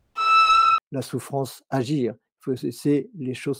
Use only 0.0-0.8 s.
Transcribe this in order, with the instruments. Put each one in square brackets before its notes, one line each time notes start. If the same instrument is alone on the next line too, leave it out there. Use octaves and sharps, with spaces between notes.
[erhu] E6